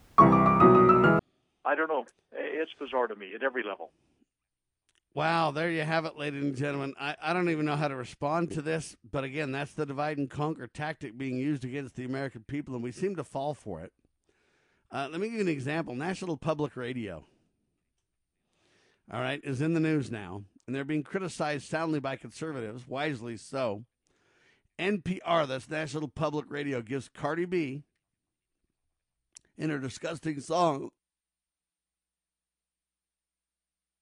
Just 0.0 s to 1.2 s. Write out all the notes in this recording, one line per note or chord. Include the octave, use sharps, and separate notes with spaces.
C2 C3 E3 G3 C#6
D6
D6
C2 B2 F#3 D#6
D#6
E6
E3 G#3 F6